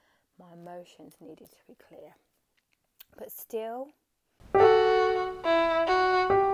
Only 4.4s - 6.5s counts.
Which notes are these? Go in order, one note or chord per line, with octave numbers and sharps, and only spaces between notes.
G4
F#4 A4
E4
F#4
G4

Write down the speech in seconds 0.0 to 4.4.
my emotions needed to be clear. But still,